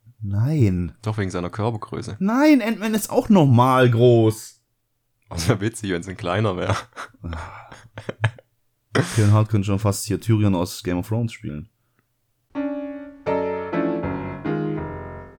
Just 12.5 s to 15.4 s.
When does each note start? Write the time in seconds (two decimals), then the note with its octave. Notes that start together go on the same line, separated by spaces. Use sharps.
12.55 C#4 D4
13.26 F#2 A4 D5 D#5 A#5
13.72 E3 F3 A3 C#4 D4 E4
14.03 G1 F#2
14.45 D#3 G#3 F4
14.77 F1